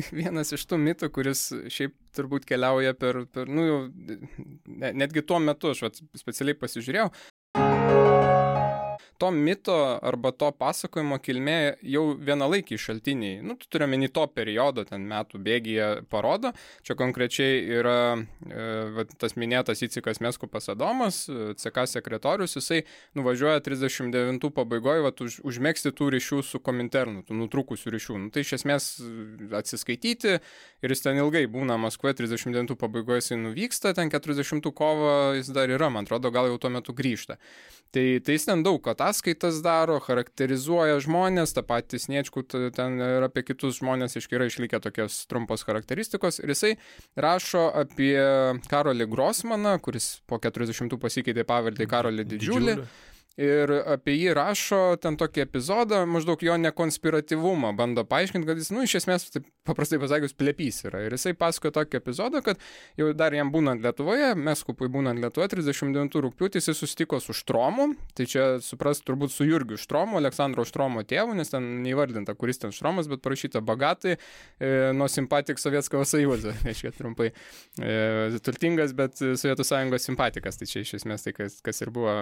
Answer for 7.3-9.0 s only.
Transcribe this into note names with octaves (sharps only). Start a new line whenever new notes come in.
C#2 C#3 G#3 G#4
A#4
G#4 C#5
C#5 F#5
C#5 F#5
D#5 G#5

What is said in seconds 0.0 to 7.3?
vienas iš tų mitų, kuris šiaip turbūt keliauja per, per nu, jau, netgi tuo metu, aš vat, specialiai pasižiūrėjau,